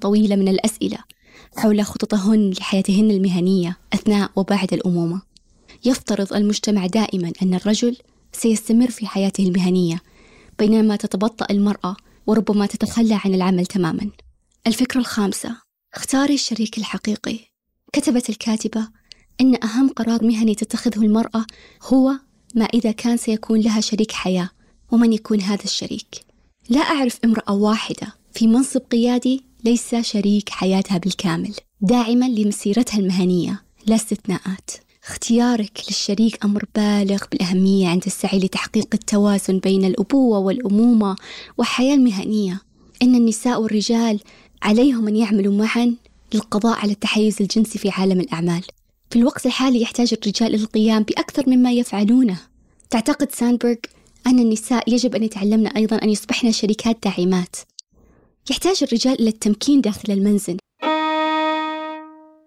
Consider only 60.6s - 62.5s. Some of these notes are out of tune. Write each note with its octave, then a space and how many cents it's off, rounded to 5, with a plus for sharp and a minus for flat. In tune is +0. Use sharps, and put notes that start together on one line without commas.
D#4 +10 D#5 +0